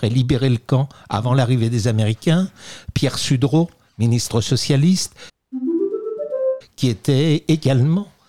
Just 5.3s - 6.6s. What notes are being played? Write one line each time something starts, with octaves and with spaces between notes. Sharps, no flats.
C4
E4
G4
A4
A4
D5
C5